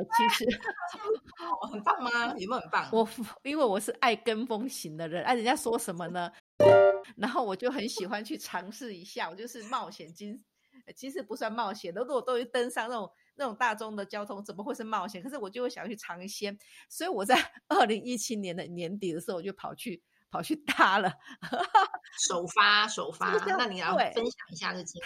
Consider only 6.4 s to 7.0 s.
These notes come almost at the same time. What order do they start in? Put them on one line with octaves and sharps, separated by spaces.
D5 A#5 G4 E5 F5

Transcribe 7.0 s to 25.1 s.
然后我就很喜欢去尝试一下。我就是冒险精，其实不算冒险的。如果都去登上那种那种大众的交通，怎么会是冒险？可是我就会想去尝鲜。所以我在二零一七年的年底的时候，我就跑去。跑去搭了，首 发首发，那你要分享一下这经验。